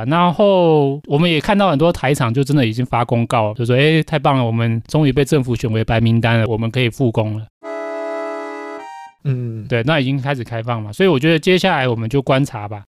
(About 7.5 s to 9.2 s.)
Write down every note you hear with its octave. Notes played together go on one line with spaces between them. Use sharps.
D4 E4 G#4 E5
G5 A#5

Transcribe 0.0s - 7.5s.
然后我们也看到很多台厂就真的已经发公告了，就说，哎，太棒了，我们终于被政府选为白名单了，我们可以复工了。